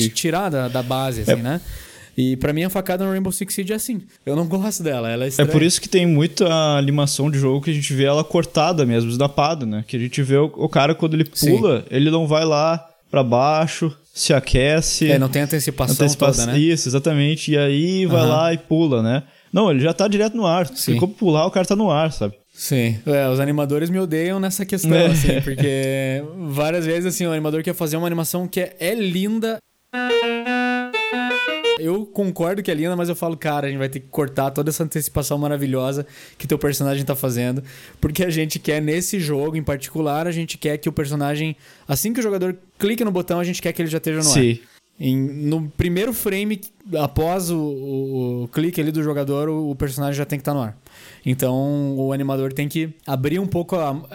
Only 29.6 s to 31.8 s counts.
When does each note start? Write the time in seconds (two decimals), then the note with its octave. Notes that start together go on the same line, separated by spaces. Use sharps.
29.93 B3
30.09 A#4
30.22 A#3
30.45 B3
30.94 A4
31.12 B3
31.30 B4
31.48 D#4
31.64 A#4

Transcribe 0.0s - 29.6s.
te tirar da, da base, assim, é. né? E para mim a facada no Rainbow Six Siege é assim. Eu não gosto dela, ela é estranha. É por isso que tem muita animação de jogo que a gente vê ela cortada mesmo, esnapada, né? Que a gente vê o, o cara quando ele pula, Sim. ele não vai lá para baixo, se aquece. É, não tem antecipação, antecipação toda, né? Isso, exatamente. E aí vai uhum. lá e pula, né? Não, ele já tá direto no ar. Se for pular, o cara tá no ar, sabe? Sim. É, os animadores me odeiam nessa questão, é. assim, porque várias vezes, assim, o animador quer fazer uma animação que é, é, linda,